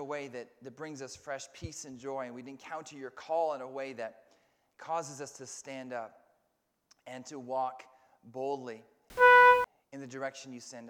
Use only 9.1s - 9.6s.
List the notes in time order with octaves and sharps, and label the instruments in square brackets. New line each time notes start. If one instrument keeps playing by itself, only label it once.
[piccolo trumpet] B4